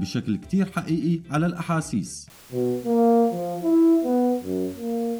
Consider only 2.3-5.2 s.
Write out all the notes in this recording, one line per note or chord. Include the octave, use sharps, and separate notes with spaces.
B2
A#3
F3
E4
B3
F#2
A#3